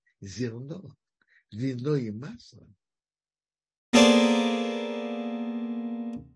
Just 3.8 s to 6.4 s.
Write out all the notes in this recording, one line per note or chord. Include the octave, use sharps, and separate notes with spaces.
A#3 B3 G#4 A4 C5 D5